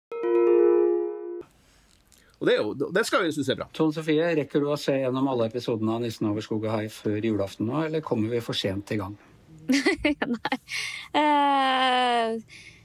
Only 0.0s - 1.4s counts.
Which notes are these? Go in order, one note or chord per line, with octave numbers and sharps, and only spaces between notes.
A#4
F4
A#4
G#4
F4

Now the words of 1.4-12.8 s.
Eh, og det, jo, det, skal vi synes er bra. Tone Sofie, rekker du å se gjennom alle episodene av 'Nissen over skog og hei' før julaften nå, eller kommer vi for sent i gang? Nei. Uh...